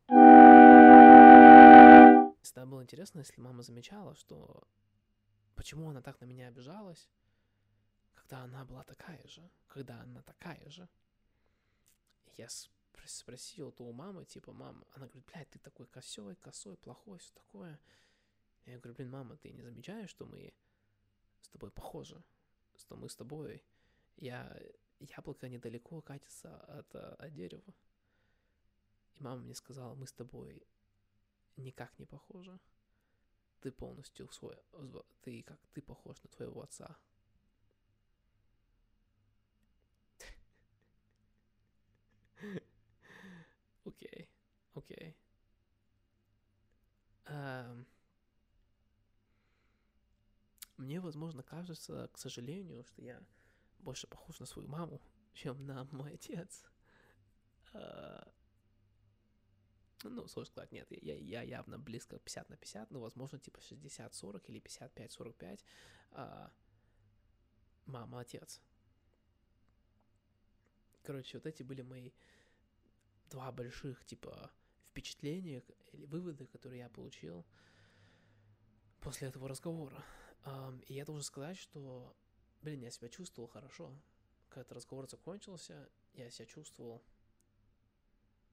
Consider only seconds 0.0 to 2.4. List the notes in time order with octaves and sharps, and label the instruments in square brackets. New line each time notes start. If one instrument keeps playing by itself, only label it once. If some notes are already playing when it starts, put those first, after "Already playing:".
[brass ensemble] B3 D#4 G4 F#5 G5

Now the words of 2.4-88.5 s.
всегда было интересно, если мама замечала, что почему она так на меня обижалась, когда она была такая же, когда она такая же. Я спросил то у мамы, типа, мам, она говорит, блядь, ты такой косой, косой, плохой, все такое. Я говорю, блин, мама, ты не замечаешь, что мы с тобой похожи? Что мы с тобой... Я... Яблоко недалеко катится от, от дерева. И мама мне сказала, мы с тобой никак не похожи. Ты полностью свой... Ты как... Ты похож на твоего отца. Окей, окей. Мне, возможно, кажется, к сожалению, что я больше похож на свою маму, чем на мой отец. Uh, ну, сложно сказать, нет, я, я явно близко 50 на 50, но, возможно, типа 60-40 или 55-45. Uh, мама, отец. Короче, вот эти были мои два больших, типа, впечатления или выводы, которые я получил после этого разговора. И я должен сказать, что, блин, я себя чувствовал хорошо. Когда этот разговор закончился, я себя чувствовал